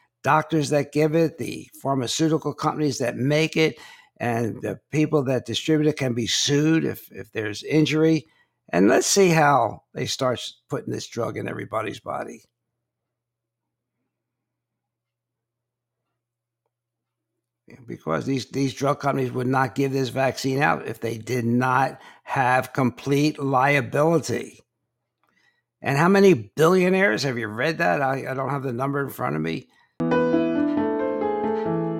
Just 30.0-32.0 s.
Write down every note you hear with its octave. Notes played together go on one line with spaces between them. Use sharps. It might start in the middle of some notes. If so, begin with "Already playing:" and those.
Already playing: E3 B3
B4
E4
D4
A3
C5
G#4
A3
E3